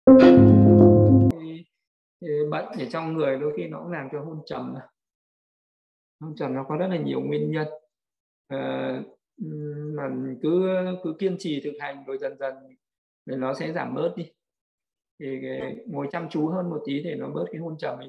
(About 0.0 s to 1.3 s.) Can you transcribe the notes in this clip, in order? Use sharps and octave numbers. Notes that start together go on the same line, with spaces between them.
C4
F4
G#2
G#3
F4
F4
G#2
C4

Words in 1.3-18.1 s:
cái bệnh ở trong người đôi khi nó cũng làm cho hôn trầm. Hôn trầm nó có rất là nhiều nguyên nhân. À, mà cứ cứ kiên trì thực hành rồi dần dần thì nó sẽ giảm bớt đi thì cái, ngồi chăm chú hơn một tí để nó bớt cái hôn trầm ấy